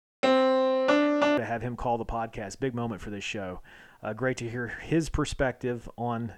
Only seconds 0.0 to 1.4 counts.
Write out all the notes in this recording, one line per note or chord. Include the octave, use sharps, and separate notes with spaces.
C4
D4
D4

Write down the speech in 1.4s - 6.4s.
to have him call the podcast. Big moment for this show. Uh, great to hear his perspective on